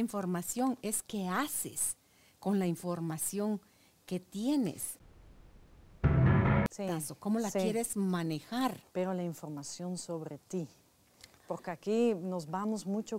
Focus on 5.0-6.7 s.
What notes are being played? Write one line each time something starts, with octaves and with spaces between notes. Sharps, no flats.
D2 C3 E3
F#2 A2 C#3 E3
F#1 C#2